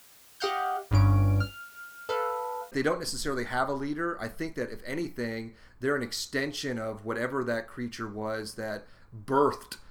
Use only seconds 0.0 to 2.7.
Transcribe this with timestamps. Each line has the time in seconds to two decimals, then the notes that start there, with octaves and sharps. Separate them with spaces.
0.40 G4 D#5 F5 F#5 F6 G6
0.91 G1 G2 C#4 D7
1.40 F6
2.09 A4 B4 F5